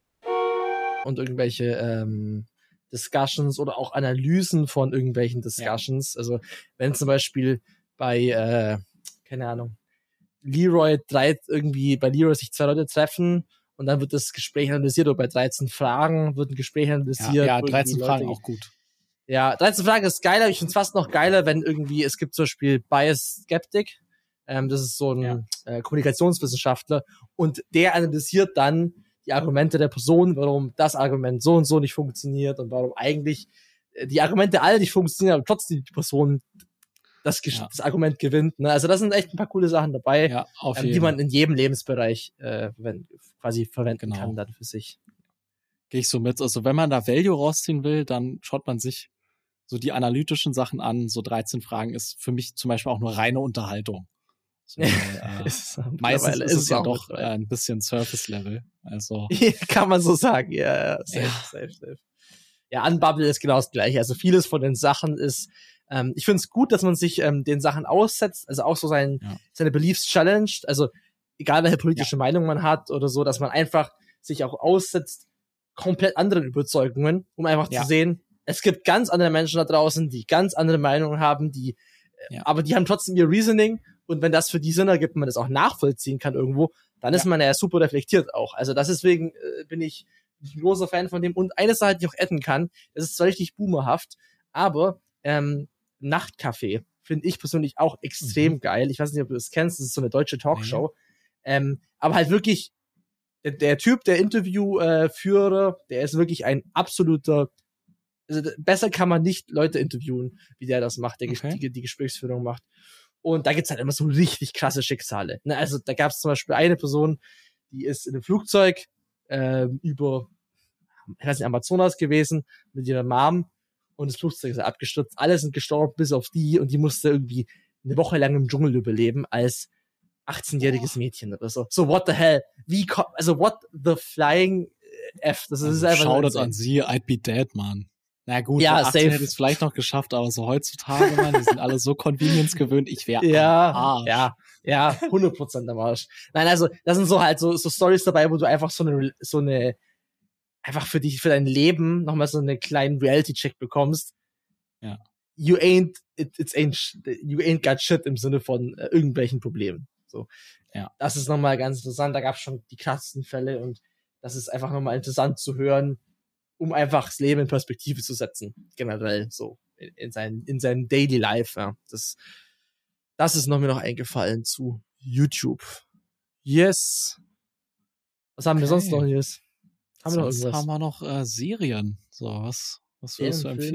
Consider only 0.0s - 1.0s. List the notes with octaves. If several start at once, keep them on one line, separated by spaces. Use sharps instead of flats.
F#4 A#4
G5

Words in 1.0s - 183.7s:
und irgendwelche ähm, Discussions oder auch Analysen von irgendwelchen Discussions. Ja. Also wenn zum Beispiel bei, äh, keine Ahnung, Leroy drei irgendwie bei Leroy sich zwei Leute treffen und dann wird das Gespräch analysiert oder bei 13 Fragen wird ein Gespräch analysiert. Ja, ja 13 Fragen Leute, auch gut. Ja, 13 Fragen ist geiler. Ich finde es fast noch geiler, wenn irgendwie, es gibt zum Beispiel Bias Skeptic. Ähm, das ist so ein ja. äh, Kommunikationswissenschaftler und der analysiert dann die Argumente der Person, warum das Argument so und so nicht funktioniert und warum eigentlich äh, die Argumente alle nicht funktionieren, aber trotzdem die Person das, ja. das Argument gewinnt. Ne? Also das sind echt ein paar coole Sachen dabei, ja, ähm, die man in jedem Lebensbereich äh, wenn, quasi verwenden genau. kann dann für sich. Gehe ich so mit. Also wenn man da Value rausziehen will, dann schaut man sich so die analytischen Sachen an. So 13 Fragen ist für mich zum Beispiel auch nur reine Unterhaltung. So, äh, meistens ist es ja doch äh, ein bisschen Surface-Level. Also kann man so sagen, ja, safe, ja. safe, safe. Ja, Unbubble ist genau das gleiche. Also vieles von den Sachen ist ähm, ich finde es gut, dass man sich ähm, den Sachen aussetzt, also auch so sein, ja. seine Beliefs challenged, also egal welche politische ja. Meinung man hat oder so, dass man einfach sich auch aussetzt, komplett anderen Überzeugungen, um einfach ja. zu sehen, es gibt ganz andere Menschen da draußen, die ganz andere Meinungen haben, die, äh, aber die haben trotzdem ihr Reasoning und wenn das für die Sinn ergibt, man das auch nachvollziehen kann irgendwo, dann ist man ja super reflektiert auch. Also das deswegen äh, bin ich ein großer Fan von dem. Und eine Sache, die ich auch adden kann, das ist zwar richtig boomerhaft, aber ähm, Nachtcafé finde ich persönlich auch extrem mhm. geil. Ich weiß nicht, ob du das kennst, das ist so eine deutsche Talkshow. Mhm. Ähm, aber halt wirklich, der, der Typ, der Interviewführer, der ist wirklich ein absoluter, also besser kann man nicht Leute interviewen, wie der das macht, der okay. die, die Gesprächsführung macht. Und da gibt's halt immer so richtig krasse Schicksale. Ne? Also da gab's zum Beispiel eine Person, die ist in einem Flugzeug äh, über, ich weiß nicht, Amazonas gewesen mit ihrer Mom und das Flugzeug ist abgestürzt. Alle sind gestorben, bis auf die und die musste irgendwie eine Woche lang im Dschungel überleben als 18-jähriges Mädchen oder so. So, what the hell? Wie, also what the flying F? Das ist also, einfach. Schau das an sie, I'd be dead, man. Na gut, ja, 18 safe. hätte es vielleicht noch geschafft, aber so heutzutage, man, die sind alle so Convenience gewöhnt, ich wäre ja, Arsch. Ja, ja, 100 Prozent am Arsch. Nein, also, das sind so halt so, so Stories dabei, wo du einfach so eine, so eine, einfach für dich, für dein Leben nochmal so einen kleinen Reality-Check bekommst. Ja. You ain't, it, it's ain't, you ain't got shit im Sinne von äh, irgendwelchen Problemen. So. Ja. Das ist nochmal ganz interessant. Da gab es schon die krassesten Fälle und das ist einfach nochmal interessant zu hören, um einfach das Leben in Perspektive zu setzen. Generell so. In, in sein, in seinem Daily Life, ja. Das, das ist noch mir noch eingefallen zu YouTube. Yes. Was haben okay. wir sonst noch, Yes? Haben wir noch irgendwas? haben wir noch äh, Serien. So, was, was würdest du empfehlen?